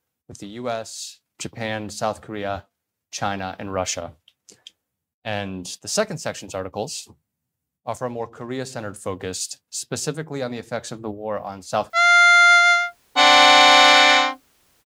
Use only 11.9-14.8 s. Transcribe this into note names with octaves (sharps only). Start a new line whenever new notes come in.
F5
C4 D4 F#5